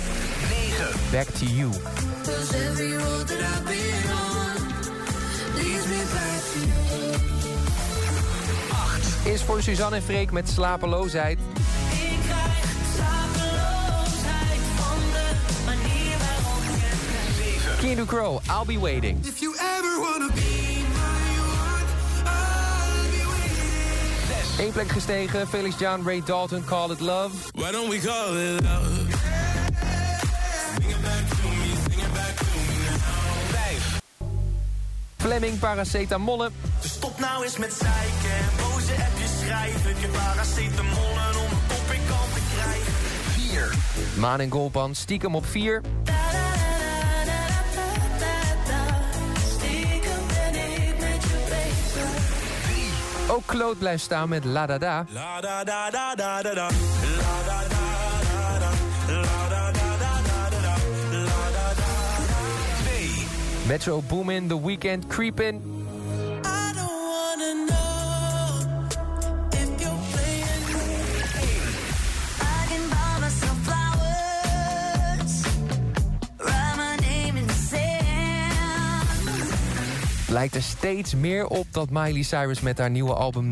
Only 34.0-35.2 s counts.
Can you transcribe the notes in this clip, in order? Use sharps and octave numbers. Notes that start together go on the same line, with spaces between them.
G1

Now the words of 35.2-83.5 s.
Fleming, Paracetamolle. Dus stop nou eens met zeiken en boze appjes schrijven. Ik heb paracetamollen om een kop in kant te krijgen. 4. Maan en Golpan, stiekem op 4. Ook Claude blijft staan met La Da Da. La da da da. La. Metro Boomin, The Weekend, Creepin'. Lijkt er steeds meer op dat Miley Cyrus met haar nieuwe album...